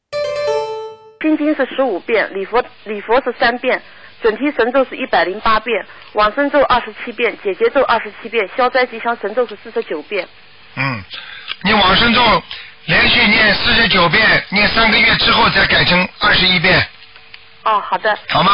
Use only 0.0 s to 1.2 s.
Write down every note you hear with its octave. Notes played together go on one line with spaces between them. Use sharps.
D5
C5
D5
A4